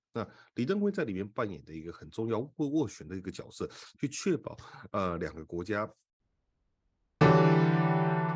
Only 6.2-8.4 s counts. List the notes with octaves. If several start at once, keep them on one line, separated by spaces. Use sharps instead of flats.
D3 E3 F#3 G3 G4 A4